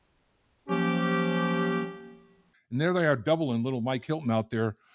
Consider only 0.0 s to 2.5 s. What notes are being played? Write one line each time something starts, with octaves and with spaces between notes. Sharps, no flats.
F3 F#3 A#3 C#4 G4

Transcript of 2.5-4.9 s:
and there they are doubling little Mike Hilton out there